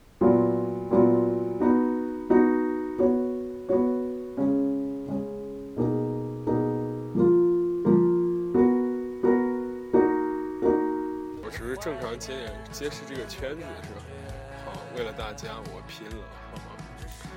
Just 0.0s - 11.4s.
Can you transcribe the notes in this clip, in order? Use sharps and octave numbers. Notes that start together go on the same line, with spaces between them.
A#2 F#3 B3 F4
A#2 F#3 B3 F4
B3 D#4 F#4
B3 D#4 F#4
B3 F#4 C#5
B3 F#4 C#5
C#3 G#3 C#4
C#3 G#3 C#4
B2 A#3 D#4 G#4
B2 A#3 D#4 G#4
F3 A#3 F4
F3 A#3 F4
B3 F#4 A#4
B3 F#4 A#4
A#3 D#4 F#4 A#4
A#3 D#4 F#4 A#4